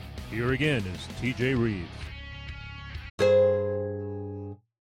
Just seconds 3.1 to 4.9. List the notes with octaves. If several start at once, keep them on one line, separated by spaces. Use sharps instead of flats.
G2 G#4 C5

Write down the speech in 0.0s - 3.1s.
Here again is TJ Reeves.